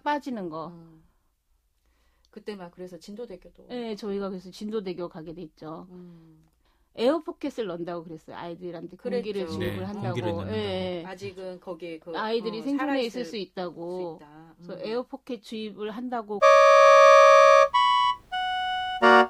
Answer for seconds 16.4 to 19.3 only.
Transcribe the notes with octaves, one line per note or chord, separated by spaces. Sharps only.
C#5 D#5 D6
B5 C#6
F#5
A#3 F#4 D5 F5 F#5 A#5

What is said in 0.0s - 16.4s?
빠지는 거. 음. 그때 막 그래서 진도대교도. 네, 저희가 그래서 진도대교 가게 됐죠. 음. 에어포켓을 넣는다고 그랬어요. 아이들한테 공기를. 주입을 네, 한다고. 공기를. 예. 아직은 거기에 그 아이들이 어, 생존해 있을 수 있다고. 수 있다. 그래서 음. 에어포켓 주입을 한다고